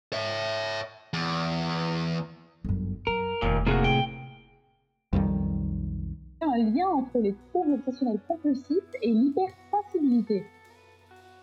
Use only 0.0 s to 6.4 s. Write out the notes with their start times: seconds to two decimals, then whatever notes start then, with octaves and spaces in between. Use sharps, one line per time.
0.13 C#5 E5
1.13 E2
2.64 G1 F#2
3.07 F#2 A#4
3.42 F1 D#2 A#2 A3
3.67 A2 C3 A#3 F#4 G#4
3.84 G5
5.13 B1 F2 D#3 G3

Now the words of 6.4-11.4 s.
un lien entre les troubles obsessionnels compulsifs et l'hypersensibilité.